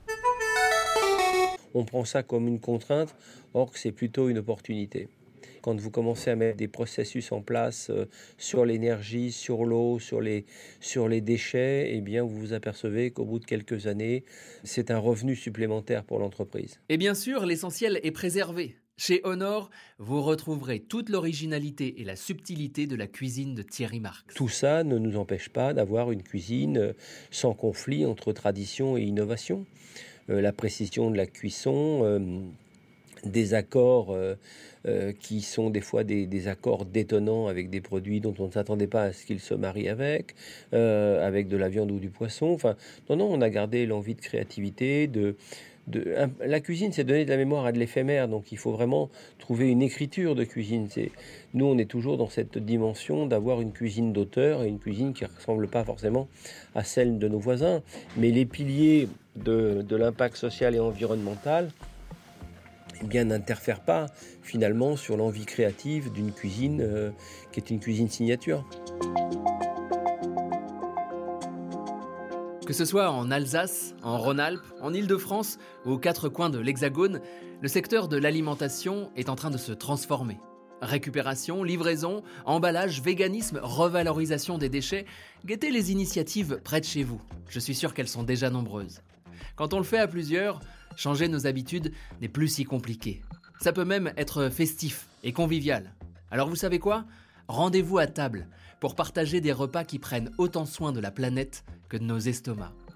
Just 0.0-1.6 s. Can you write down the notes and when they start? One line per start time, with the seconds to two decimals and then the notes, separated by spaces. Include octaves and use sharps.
0.08 A4
0.24 B4
0.40 A4
0.56 F#5
0.71 E5
0.86 E5
0.96 A4
1.02 G4
1.18 F#4
1.33 F#4